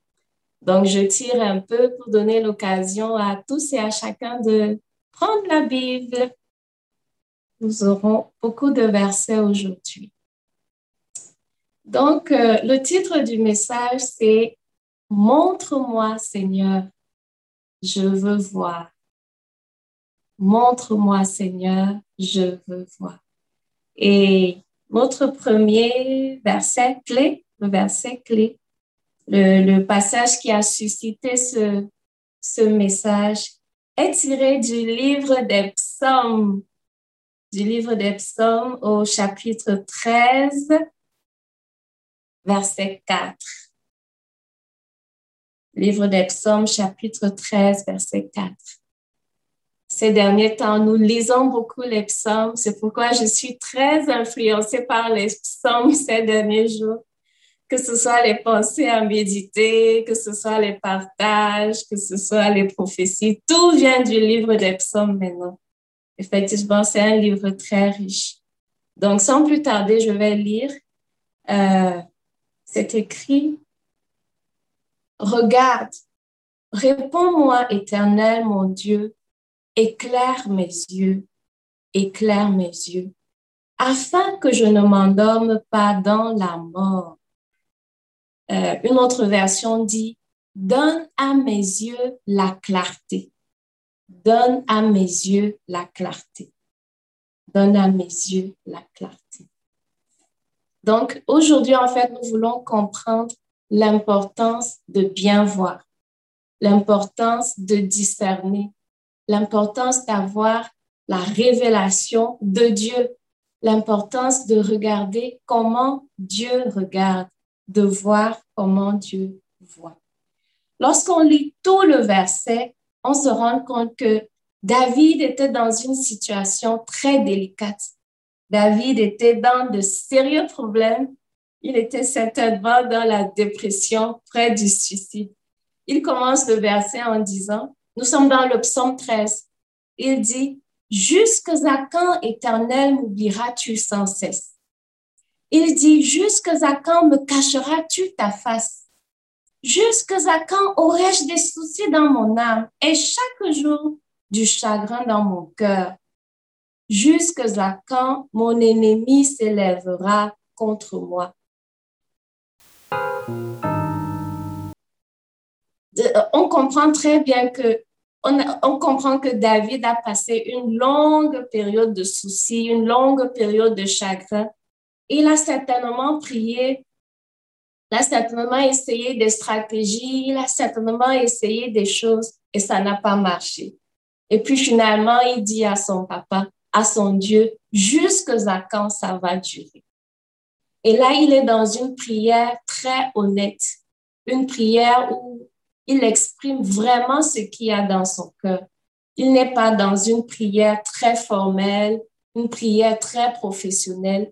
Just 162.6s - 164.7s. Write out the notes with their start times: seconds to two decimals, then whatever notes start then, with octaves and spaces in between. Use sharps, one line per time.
162.92 G#4 B4 C5 G#5 D#6 F6
163.28 A#2
163.63 G#1 G2 D#4 A5 E6